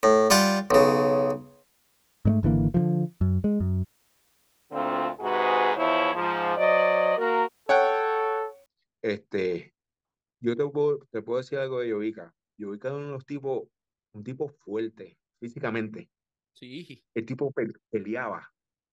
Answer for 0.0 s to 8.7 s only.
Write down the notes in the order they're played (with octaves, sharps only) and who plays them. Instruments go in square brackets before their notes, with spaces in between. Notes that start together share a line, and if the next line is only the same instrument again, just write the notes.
[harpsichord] A2
G3 F4 F#5 G5
B1 C#3
[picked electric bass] G#2 G#3 A3
G#1 D3 E3 A#3
D3 D#3 F3
F#2
G#3
F#2
[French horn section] D2 A#2 D3 C4 F4
G#2 C3 F#4 G#4 B4
E2 F3 E4 C5 C#5
G#2 F3
F#3 C5 D5 D#5
A#3 F#4 A#4
[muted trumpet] A4 [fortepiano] C#5 F#5 G5